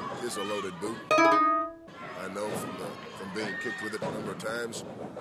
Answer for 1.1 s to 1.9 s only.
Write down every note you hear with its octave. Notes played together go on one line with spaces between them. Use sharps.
D#5
E4
G#4
D#4